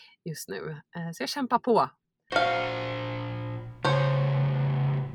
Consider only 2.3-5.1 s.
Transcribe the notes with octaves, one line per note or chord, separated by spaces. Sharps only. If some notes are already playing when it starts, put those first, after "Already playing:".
A#2 F#4 C5 F5
A2 C#3 C5 C#5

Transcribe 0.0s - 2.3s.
just nu. Så jag kämpar på